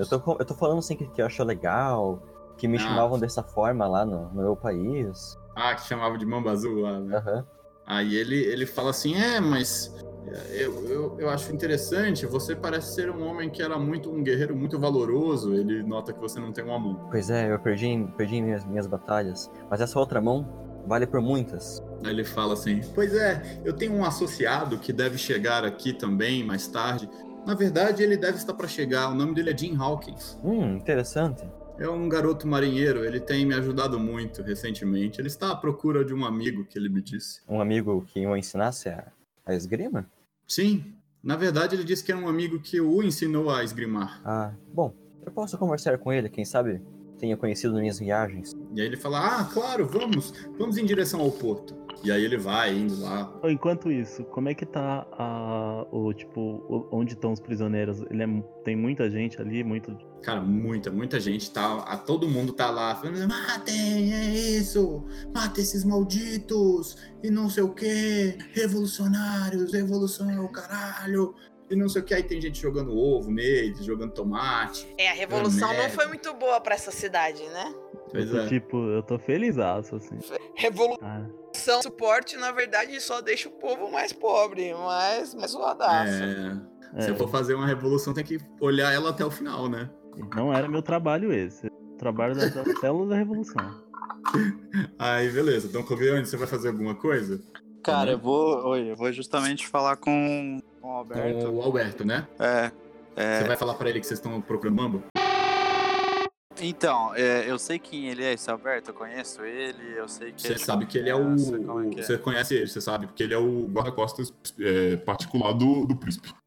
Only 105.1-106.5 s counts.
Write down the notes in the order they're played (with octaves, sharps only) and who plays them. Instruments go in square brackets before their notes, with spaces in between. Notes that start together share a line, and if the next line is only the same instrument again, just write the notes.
[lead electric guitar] F#4 G4